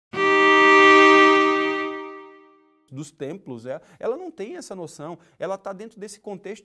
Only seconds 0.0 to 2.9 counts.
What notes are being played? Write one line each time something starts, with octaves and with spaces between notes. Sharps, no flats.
D#4 G4